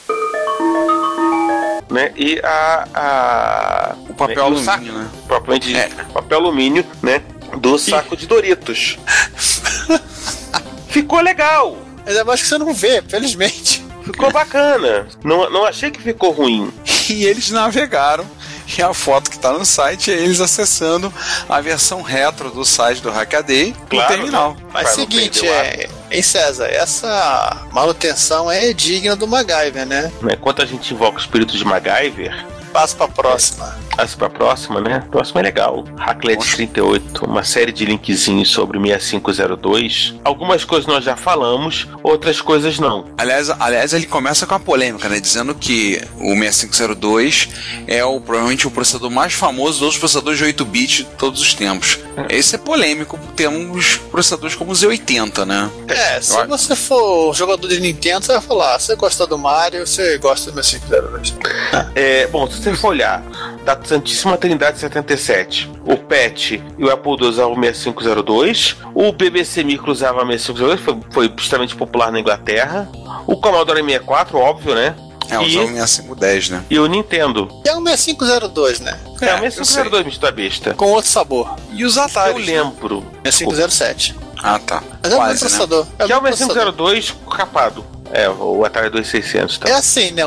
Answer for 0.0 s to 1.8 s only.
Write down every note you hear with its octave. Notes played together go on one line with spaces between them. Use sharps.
A4
A4
D#5
C#6
E4
D#5
D#6
C#6
E4
G#5
D5
D#5